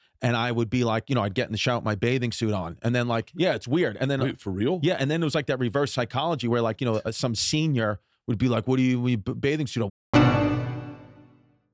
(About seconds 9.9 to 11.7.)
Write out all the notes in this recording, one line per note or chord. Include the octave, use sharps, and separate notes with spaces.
G#1 B2 D4 F#5 E7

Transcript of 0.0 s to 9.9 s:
and I would be like, you know, I'd get in the shower with my bathing suit on, and then like yeah, it's weird, and then wait for real. yeah, and then it was like that reverse psychology where like you know uh, some senior would be like, what are you, you bathing suit on?